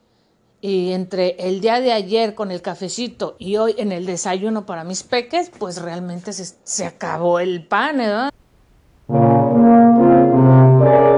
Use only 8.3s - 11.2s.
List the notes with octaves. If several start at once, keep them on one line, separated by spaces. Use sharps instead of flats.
A#2 C#3
A#3
C#3 C4 F4
C3
C#4 G#4 A#4 D5